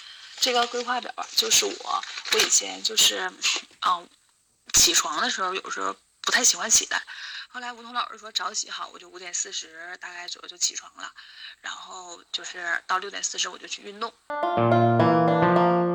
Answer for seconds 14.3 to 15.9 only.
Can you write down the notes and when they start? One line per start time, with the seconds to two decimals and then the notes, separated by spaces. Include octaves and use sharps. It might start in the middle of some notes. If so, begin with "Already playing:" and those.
Already playing: D4
14.43 F4
14.57 A#2
14.72 F4
15.00 E3 A#3
15.28 D4
15.42 F3
15.56 A#3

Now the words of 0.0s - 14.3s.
这个规划表就是我，我以前就是，嗯，起床的时候有时候不太喜欢起来。后来吴彤老师说早起好，我就五点四十大概左右就起床了。然后就是到六点四十我就去运动，